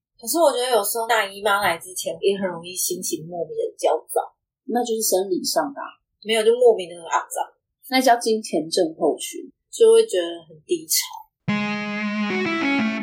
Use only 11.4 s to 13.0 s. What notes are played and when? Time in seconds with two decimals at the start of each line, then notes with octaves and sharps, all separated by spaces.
11.49 G#3
12.30 F#4
12.46 E4
12.62 C#4
12.79 A3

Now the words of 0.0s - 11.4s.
可是我觉得有时候大姨妈来之前也很容易心情莫名的焦躁，那就是生理上的，没有就莫名的很肮脏，那叫金钱症候群，就会觉得很低潮。